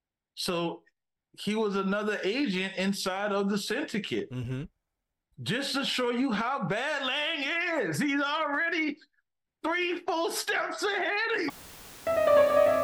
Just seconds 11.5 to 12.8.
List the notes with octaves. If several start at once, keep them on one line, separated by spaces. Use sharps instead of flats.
E5
D#5
D5
C#5
D5
D#5
E5